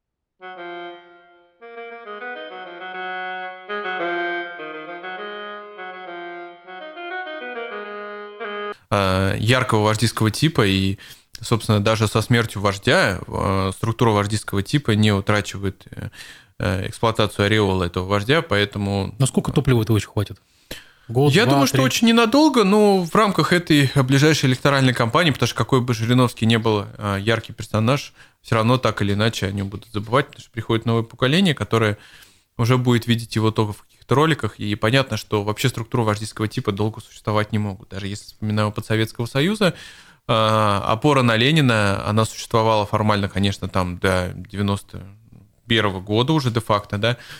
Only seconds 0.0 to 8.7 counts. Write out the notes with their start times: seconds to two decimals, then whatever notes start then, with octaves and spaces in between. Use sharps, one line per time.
0.42 F#3
0.57 F3
1.62 A#3
1.76 A#3
1.91 A#3
2.06 G#3
2.21 B3
2.35 D#4
2.50 F#3
2.65 F3
2.80 F#3
2.94 F#3
3.69 G#3
3.84 F#3
3.99 F3
4.59 D#3
4.73 D#3
4.87 F3
5.03 F#3
5.18 G#3
5.77 F#3
5.92 F#3
6.07 F3
6.66 F#3
6.80 D#4
6.96 F4
7.10 F#4
7.26 D#4
7.41 B3
7.55 A#3
7.71 G#3
7.85 G#3
8.40 A#3
8.45 G#3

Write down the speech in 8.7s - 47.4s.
э, яркого вождистского типа, и, собственно, даже со смертью вождя э, структура вождистского типа не утрачивает эксплуатацию ореола этого вождя, поэтому... Но сколько топлива этого еще хватит? Год, Я два, думаю, три. что очень ненадолго, но в рамках этой ближайшей электоральной кампании, потому что какой бы Жириновский не был яркий персонаж, все равно так или иначе они будут забывать, потому что приходит новое поколение, которое уже будет видеть его только в каких-то роликах, и понятно, что вообще структуры вождийского типа долго существовать не могут. Даже если вспоминаем опыт Советского Союза, а, опора на Ленина, она существовала формально, конечно, там до 91 года уже де-факто, да,